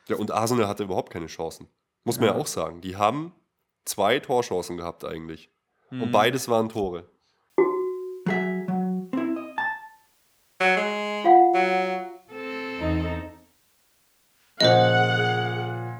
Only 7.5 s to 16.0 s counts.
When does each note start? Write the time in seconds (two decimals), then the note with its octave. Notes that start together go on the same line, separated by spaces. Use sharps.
7.58 F#4
8.26 F#3 G#4 E5
8.68 F#3
9.13 C4 E4
9.36 D#5
9.58 A5
10.61 F#3
10.77 G#3
11.24 F4 F5 F#5
11.54 F#3
12.33 C4 A4
12.76 E2 D#4
14.61 A#2 C#3 F3 G#4 C5 D#5 F#5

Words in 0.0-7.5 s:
ja, und Arsenal hatte überhaupt keine Chancen. Muss man ja auch sagen. Die haben zwei Torchancen gehabt eigentlich. Und beides waren Tore.